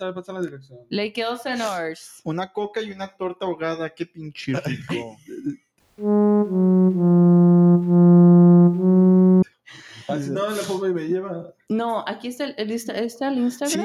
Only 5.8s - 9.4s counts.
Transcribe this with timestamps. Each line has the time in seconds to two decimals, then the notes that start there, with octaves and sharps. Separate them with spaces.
6.01 G#3
6.47 F#3
6.93 F3
7.84 F3
8.76 F#3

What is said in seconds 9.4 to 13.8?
Así no, le pongo y me lleva. No, aquí está el, el- está está el Instagram.